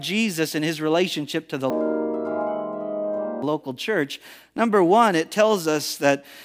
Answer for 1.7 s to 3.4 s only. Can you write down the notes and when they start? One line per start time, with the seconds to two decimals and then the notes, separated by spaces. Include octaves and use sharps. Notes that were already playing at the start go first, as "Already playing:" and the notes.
Already playing: F#2 D#3 G3 A#3
1.80 F5
2.14 E5
2.25 G#2 E3 G#3 F5
2.41 F5
2.47 F#5
2.73 E5
2.80 D#5
3.03 C5
3.13 A#2 G3 A#3 C5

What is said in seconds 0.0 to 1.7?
Jesus and his relationship to the